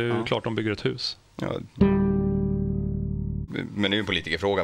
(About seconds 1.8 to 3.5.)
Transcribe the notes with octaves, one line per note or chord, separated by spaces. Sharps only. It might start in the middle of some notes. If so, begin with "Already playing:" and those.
D1 G3